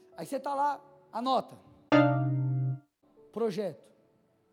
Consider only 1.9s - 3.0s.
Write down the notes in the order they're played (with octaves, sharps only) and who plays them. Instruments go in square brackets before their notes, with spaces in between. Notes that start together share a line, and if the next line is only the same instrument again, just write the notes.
[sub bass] C3 [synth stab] D4 D#4 F5